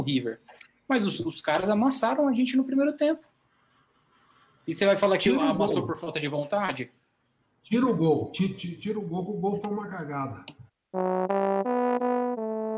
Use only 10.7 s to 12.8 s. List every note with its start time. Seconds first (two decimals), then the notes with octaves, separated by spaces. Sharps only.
10.94 F#3
11.29 G3
11.65 B3
12.01 B3
12.37 A3